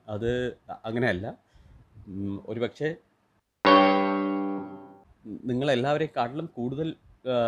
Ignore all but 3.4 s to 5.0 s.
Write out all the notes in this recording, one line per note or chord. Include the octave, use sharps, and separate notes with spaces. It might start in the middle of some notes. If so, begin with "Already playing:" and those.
G2 C#5 G5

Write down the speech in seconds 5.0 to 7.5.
നിങ്ങളെല്ലാവരെയും കാട്ടിലും കൂടുതൽ